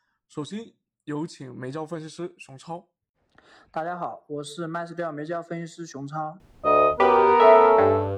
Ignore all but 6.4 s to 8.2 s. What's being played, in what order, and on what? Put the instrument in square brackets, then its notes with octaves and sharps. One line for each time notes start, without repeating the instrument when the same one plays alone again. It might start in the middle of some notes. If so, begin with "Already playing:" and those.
[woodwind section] D2 [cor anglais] D#5
[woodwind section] F#2 [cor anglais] B3 [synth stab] G4 B4 [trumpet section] A#4
[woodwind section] A3 C#4 A4 [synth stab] E5
[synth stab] G2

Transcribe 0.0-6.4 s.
首先有请煤焦分析师熊超。大家好，我是麦斯调煤焦分析师熊超。